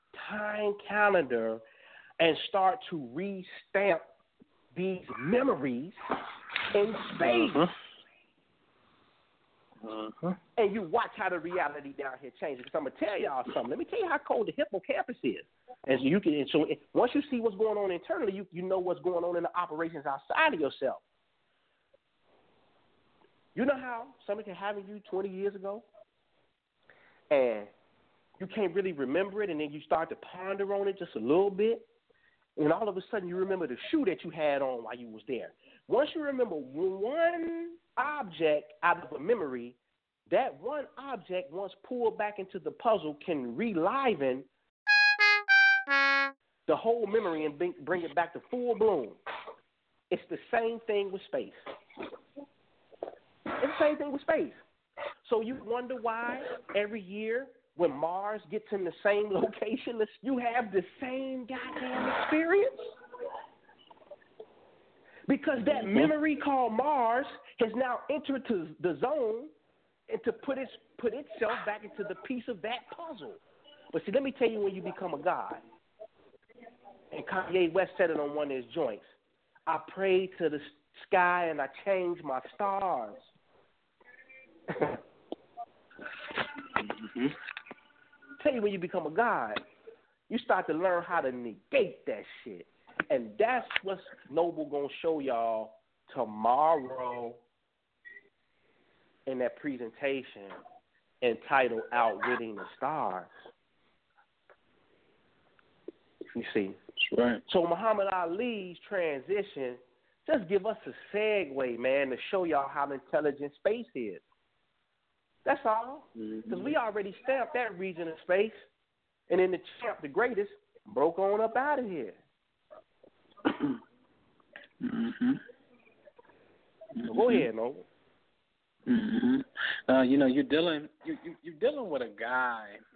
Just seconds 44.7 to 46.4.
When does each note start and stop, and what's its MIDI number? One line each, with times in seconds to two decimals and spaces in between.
44.88 45.12 80
45.19 45.38 68
45.49 45.79 79
45.89 46.25 61